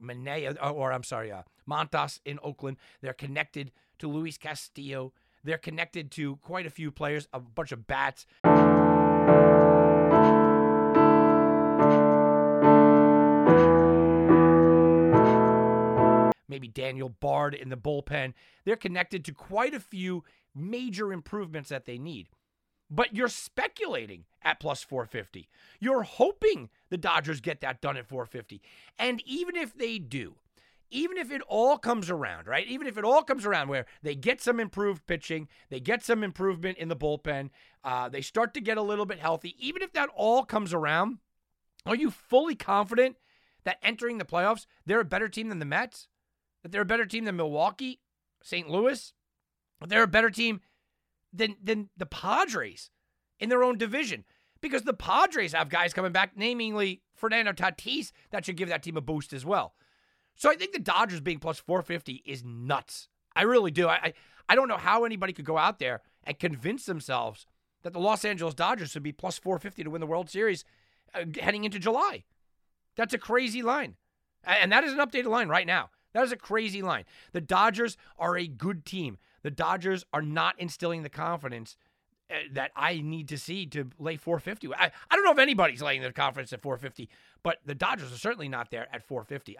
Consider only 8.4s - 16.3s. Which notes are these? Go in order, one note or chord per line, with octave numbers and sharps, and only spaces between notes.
E2 D3 A3 D4
E2 D3 A3 D4
D3 A3 E4
D3 A3 E4
D3 A3 D4
D3 A3 D4
E2 E3 B3
E2 E3 B3
B2 A3 E4
B2 A3 E4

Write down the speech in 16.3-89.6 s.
maybe Daniel Bard in the bullpen. They're connected to quite a few major improvements that they need. But you're speculating at plus 450. You're hoping the Dodgers get that done at 450. And even if they do, even if it all comes around, right? Even if it all comes around where they get some improved pitching, they get some improvement in the bullpen, uh, they start to get a little bit healthy, even if that all comes around, are you fully confident that entering the playoffs, they're a better team than the Mets? That they're a better team than Milwaukee, St. Louis? That they're a better team than, than the Padres in their own division? Because the Padres have guys coming back, namely Fernando Tatis, that should give that team a boost as well. So I think the Dodgers being plus 450 is nuts. I really do. I, I, I don't know how anybody could go out there and convince themselves that the Los Angeles Dodgers should be plus 450 to win the World Series uh, heading into July. That's a crazy line. And that is an updated line right now. That is a crazy line. The Dodgers are a good team. The Dodgers are not instilling the confidence Eh, that I need to see to lay 450. I, I don't know if anybody's laying their confidence at 450, but the Dodgers are certainly not there at 450.